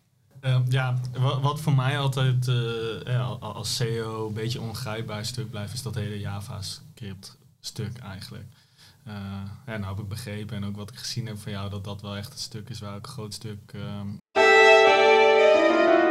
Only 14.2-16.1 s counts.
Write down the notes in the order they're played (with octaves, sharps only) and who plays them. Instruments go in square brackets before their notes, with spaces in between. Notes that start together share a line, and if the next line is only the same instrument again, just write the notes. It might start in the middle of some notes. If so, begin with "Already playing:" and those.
[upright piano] G4 A4 [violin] E5
[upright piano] G4 A4 [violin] D5
[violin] D#5
[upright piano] E4
F4
E4 F#4